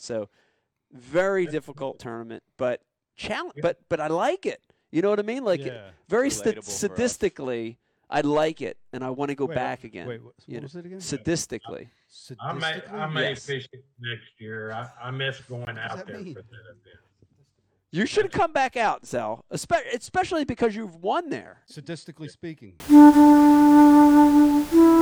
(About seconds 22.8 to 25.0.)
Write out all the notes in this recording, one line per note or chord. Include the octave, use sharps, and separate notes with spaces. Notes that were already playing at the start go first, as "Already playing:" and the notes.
D4
D4
E4